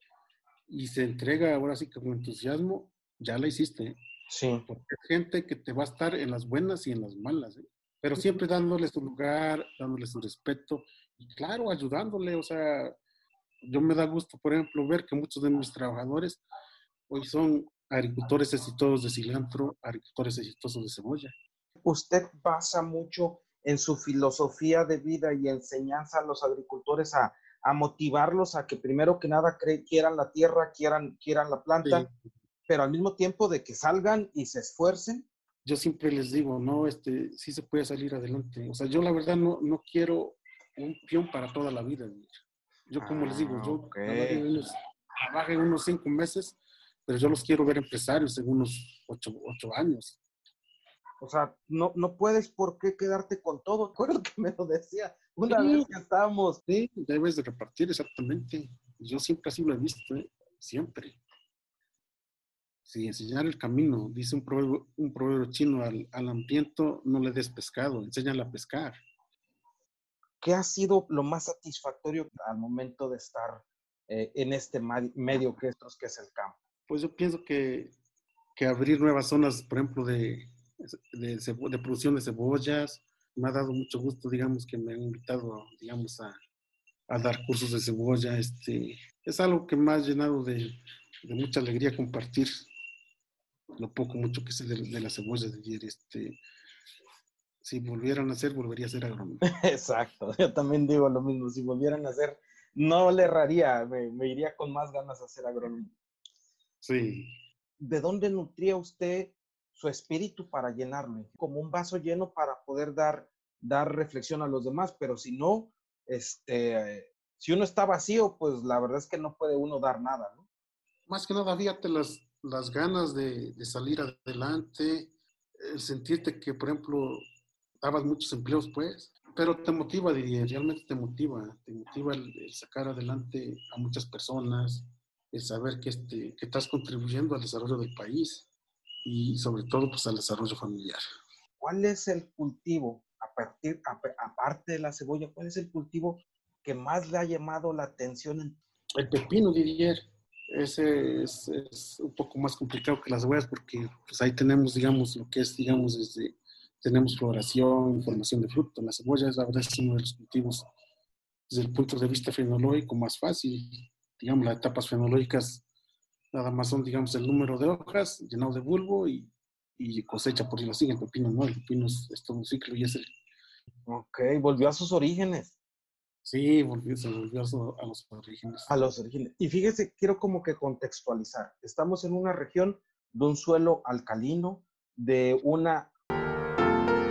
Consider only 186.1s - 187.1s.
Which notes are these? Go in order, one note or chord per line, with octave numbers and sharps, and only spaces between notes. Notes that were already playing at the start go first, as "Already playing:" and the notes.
Already playing: D#2 D3 F3 A#3 G4 A#4
F2 C3 G3 A#3 F4 A4
A#4